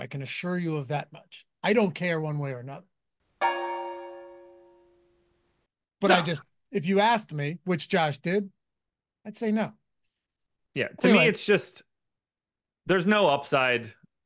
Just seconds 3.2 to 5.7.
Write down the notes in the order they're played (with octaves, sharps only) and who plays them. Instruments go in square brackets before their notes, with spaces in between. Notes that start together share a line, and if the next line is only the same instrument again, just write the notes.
[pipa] F4 C#5 G5 A#5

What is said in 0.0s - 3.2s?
I can assure you of that much. I don't care one way or another.